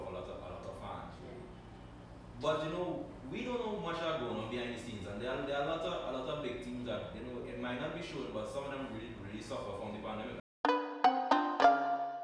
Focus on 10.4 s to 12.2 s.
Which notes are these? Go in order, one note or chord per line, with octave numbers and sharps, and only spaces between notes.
D4 B4
C4 F#5
C4 D4 F4
C#3 D5 F5